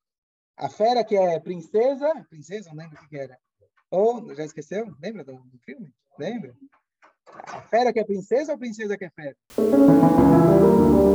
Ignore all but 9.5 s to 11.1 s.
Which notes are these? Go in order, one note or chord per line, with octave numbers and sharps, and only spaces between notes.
A3
C#4
E3
E3
C#2
E4
G3
A#3
D2
G3